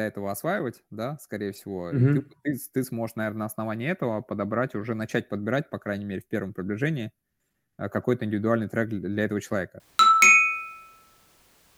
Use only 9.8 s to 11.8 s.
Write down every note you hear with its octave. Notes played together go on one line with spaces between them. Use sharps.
E6
C#7 D#7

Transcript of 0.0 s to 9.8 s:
этого осваивать, да, скорее всего. Mm-hmm. Ты, ты, ты сможешь, наверное, на основании этого подобрать, уже начать подбирать, по крайней мере, в первом приближении, э, какой-то индивидуальный трек для этого человека.